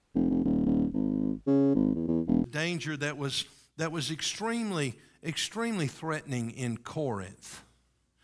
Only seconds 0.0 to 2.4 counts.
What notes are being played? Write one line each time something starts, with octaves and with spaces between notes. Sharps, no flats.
F1
F1
D#1
D#1
G#1
C#3
G#1
E2
E2
E1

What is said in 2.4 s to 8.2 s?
danger that was, that was extremely, extremely threatening in Corinth,